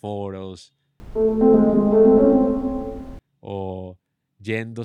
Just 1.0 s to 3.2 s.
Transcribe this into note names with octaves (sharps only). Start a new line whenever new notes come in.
A3
A3
C4
G#3
G#3
A3
C4
C#4
C4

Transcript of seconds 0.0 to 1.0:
foros